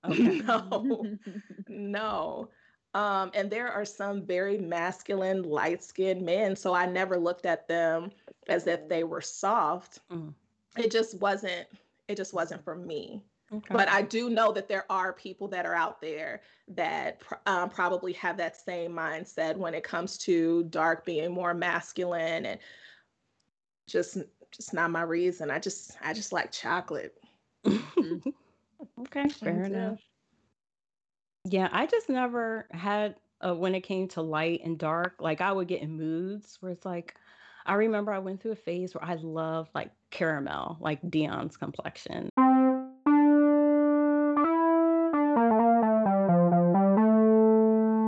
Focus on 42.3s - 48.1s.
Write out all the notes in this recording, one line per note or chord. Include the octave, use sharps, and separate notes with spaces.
C4
D4
D4
E4
D4
A#3
A3
A#3
A3
G3
F3
F3
G3
A3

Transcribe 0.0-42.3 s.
Okay. no, no. Um, and there are some very masculine, light skinned men. So I never looked at them as if they were soft. Mm. It just wasn't, it just wasn't for me. Okay. But I do know that there are people that are out there that um, probably have that same mindset when it comes to dark being more masculine and just just not my reason. I just I just like chocolate. okay, fair enough. Yeah, I just never had uh, when it came to light and dark. Like I would get in moods where it's like, I remember I went through a phase where I loved like caramel, like Dion's complexion,